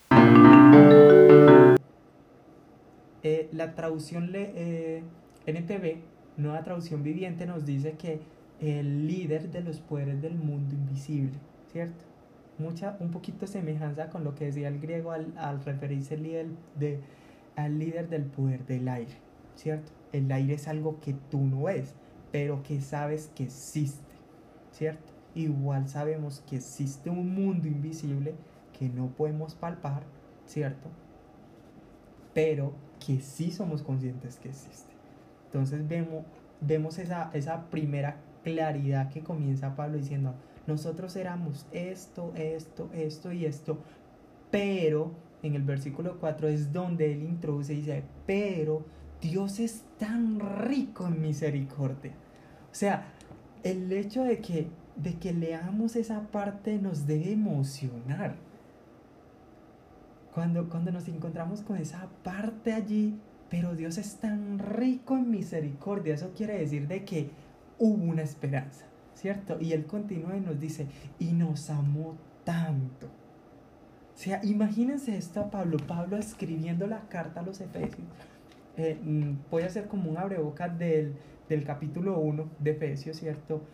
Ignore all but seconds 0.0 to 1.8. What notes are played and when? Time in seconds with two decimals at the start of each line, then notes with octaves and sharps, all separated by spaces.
0.11 C3
0.16 A#2 D4
0.35 D4
0.44 C3
0.53 D4
0.72 D3 G3
0.91 A4
1.10 F#4
1.29 D3 D4
1.47 C3 F#4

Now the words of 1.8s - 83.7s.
Eh, la traducción eh, NPV, nueva traducción viviente, nos dice que el líder de los poderes del mundo invisible, ¿cierto? Mucha, un poquito semejanza con lo que decía el griego al, referirse al líder, de, al líder del poder del aire, ¿cierto? El aire es algo que tú no ves, pero que sabes que existe, ¿cierto? Igual sabemos que existe un mundo invisible que no podemos palpar, ¿cierto? Pero que sí somos conscientes que existe. Entonces vemos, vemos esa, esa primera claridad que comienza Pablo diciendo, nosotros éramos esto, esto, esto y esto, pero en el versículo 4 es donde él introduce y dice, pero Dios es tan rico en misericordia. O sea, el hecho de que, de que leamos esa parte nos debe emocionar. Cuando, cuando nos encontramos con esa parte allí, pero Dios es tan rico en misericordia, eso quiere decir de que hubo una esperanza. ¿Cierto? Y él continúa y nos dice, y nos amó tanto. O sea, imagínense esto a Pablo, Pablo escribiendo la carta a los Efesios. Eh, mm, voy a hacer como un abrebocas del, del capítulo 1 de Efesios, ¿cierto?